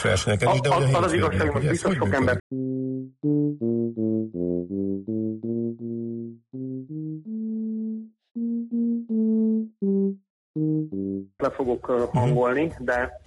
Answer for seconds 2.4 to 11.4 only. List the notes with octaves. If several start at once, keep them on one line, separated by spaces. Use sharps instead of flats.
C3
D3
A#2
A2
F2
G2
A2
A#2
A#2
C3
D#3
A3
A#3
A#3
A3
G3
D#3
G2